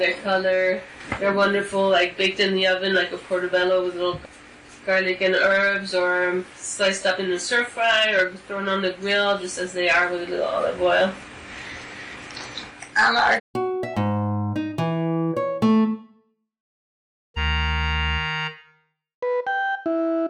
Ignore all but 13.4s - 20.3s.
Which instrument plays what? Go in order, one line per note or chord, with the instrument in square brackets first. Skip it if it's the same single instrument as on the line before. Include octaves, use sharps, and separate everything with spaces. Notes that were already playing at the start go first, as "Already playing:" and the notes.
[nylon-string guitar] F#4
E5
G#2
D#4
E3
C#5
A3
[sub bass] D2 [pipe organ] D#3 A#5
[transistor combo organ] B4
G5
E4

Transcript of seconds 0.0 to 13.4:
their color. They're wonderful, like baked in the oven, like a portobello with little garlic and herbs, or sliced up in a stir fry, or thrown on the grill just as they are with a little olive oil. Um, are